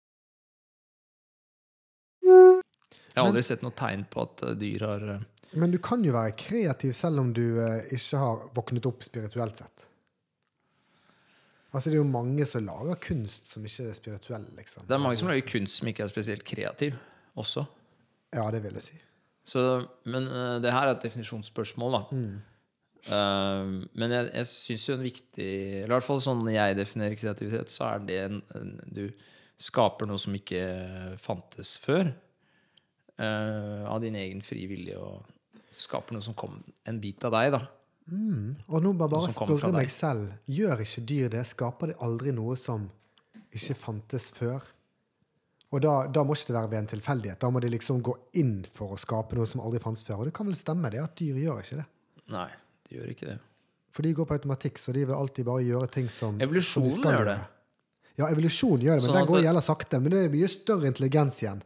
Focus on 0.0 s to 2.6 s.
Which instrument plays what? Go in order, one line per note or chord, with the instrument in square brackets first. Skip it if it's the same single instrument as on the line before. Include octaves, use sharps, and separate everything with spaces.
[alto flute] F#4